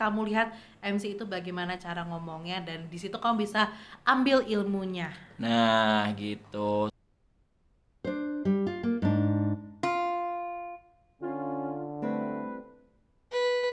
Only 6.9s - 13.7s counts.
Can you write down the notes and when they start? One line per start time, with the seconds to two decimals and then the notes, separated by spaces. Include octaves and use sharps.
8.05 D4 C5
8.45 G3
8.67 F4
8.83 A#3
9.02 G#2 D4
9.83 F4
11.22 D3 C#4 F4
12.02 G3 A3 C4 E4 B4
13.32 B4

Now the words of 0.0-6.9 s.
kamu lihat MC itu bagaimana cara ngomongnya dan di situ kamu bisa ambil ilmunya. Nah, gitu.